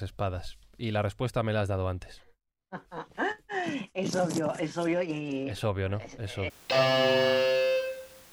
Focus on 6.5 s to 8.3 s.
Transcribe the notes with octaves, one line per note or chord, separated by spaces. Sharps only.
C5 E5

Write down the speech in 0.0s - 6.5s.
espadas? Y la respuesta me la has dado antes. Es obvio, es obvio y... Es obvio, ¿no? Es, Es obvio.